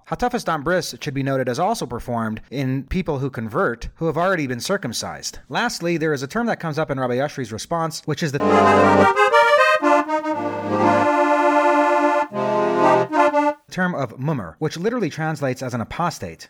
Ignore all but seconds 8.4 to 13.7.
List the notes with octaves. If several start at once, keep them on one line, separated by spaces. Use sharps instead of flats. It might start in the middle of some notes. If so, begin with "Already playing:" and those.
Already playing: G2 D3 G#3 C4
F4 G#4
G#4 C5
C5
G4 A#4
G4 A#4
G#4 C5
A#4 D5
D5
C5 D#5
D4 F4
D#4
D#4
G#2 F3 A#3 D4
G4
D4 F4
C3 F3 G#3
D#4 G4
D#4
D4 F4
D4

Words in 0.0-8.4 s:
Hatafas dam bris should be noted as also performed in people who convert who have already been circumcised. Lastly, there is a term that comes up in Rabbi Oshry's response, which is the